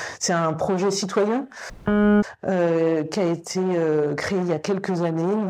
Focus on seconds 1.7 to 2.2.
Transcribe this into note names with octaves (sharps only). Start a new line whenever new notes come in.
G#3